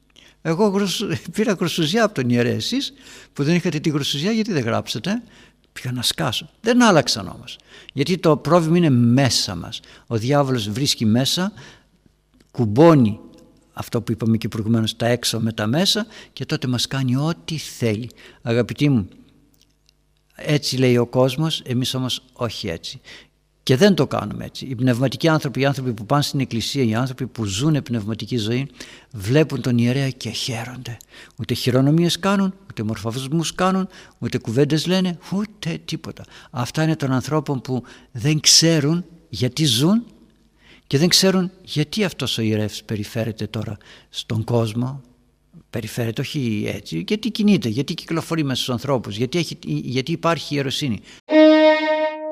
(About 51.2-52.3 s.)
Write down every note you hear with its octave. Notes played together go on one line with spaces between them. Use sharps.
D#4